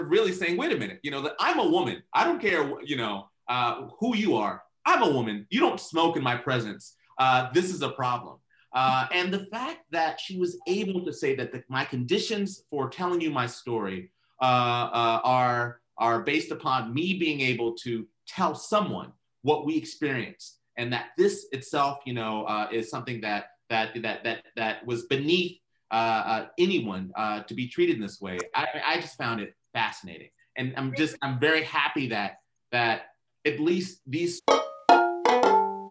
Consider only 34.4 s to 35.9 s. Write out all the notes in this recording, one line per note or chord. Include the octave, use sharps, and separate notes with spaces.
C#5 D#5
F4 G#5 A#5
B3 B4
G3 A4